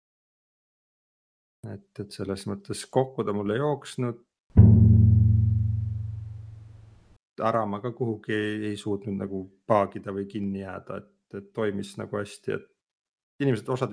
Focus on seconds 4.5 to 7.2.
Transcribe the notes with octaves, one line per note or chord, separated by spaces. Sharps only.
F2 A2 F#3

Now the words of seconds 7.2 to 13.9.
ära ma ka kuhugi ei suutnud nagu paagida või kinni jääda, et, et toimis nagu hästi, et inimesed, osad